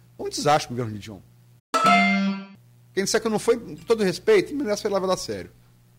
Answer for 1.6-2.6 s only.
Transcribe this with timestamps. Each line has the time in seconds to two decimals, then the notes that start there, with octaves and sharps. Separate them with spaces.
1.74 E5
1.85 G3 F5